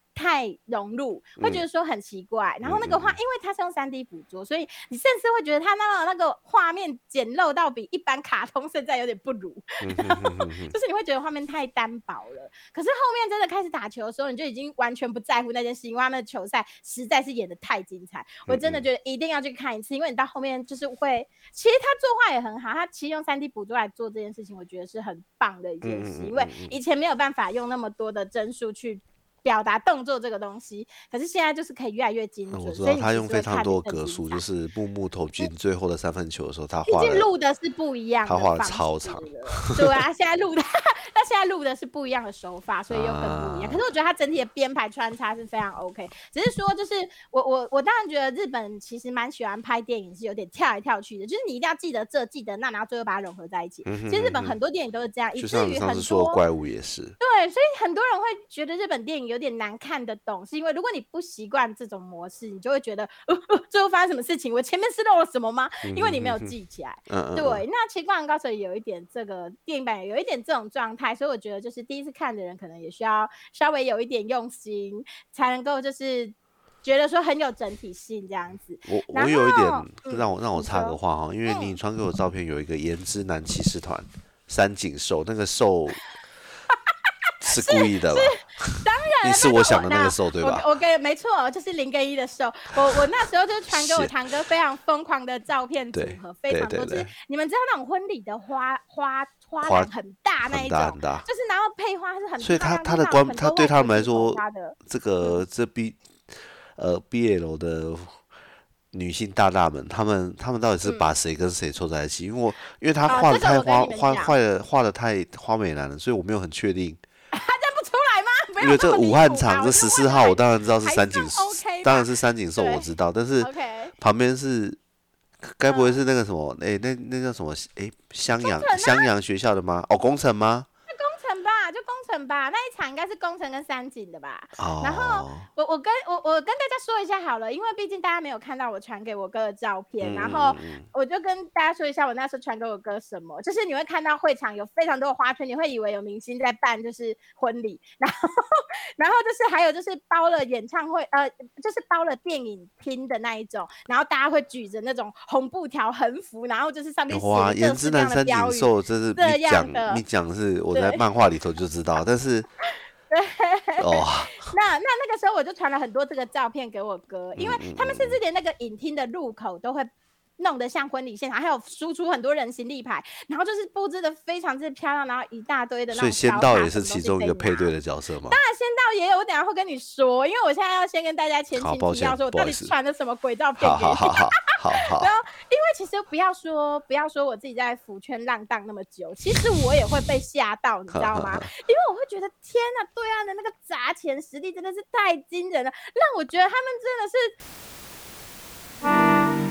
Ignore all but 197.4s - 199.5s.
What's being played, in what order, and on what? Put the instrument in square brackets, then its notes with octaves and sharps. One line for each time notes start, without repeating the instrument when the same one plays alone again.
[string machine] D3 G3 [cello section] B3 E4 A#4 [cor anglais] D4